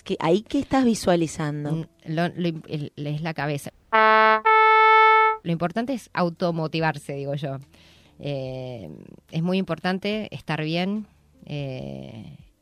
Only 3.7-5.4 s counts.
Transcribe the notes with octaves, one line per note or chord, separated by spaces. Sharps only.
A3
A4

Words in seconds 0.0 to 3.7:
¿Qué, ¿Ahí qué estás visualizando? Mm, lo- es la cabeza.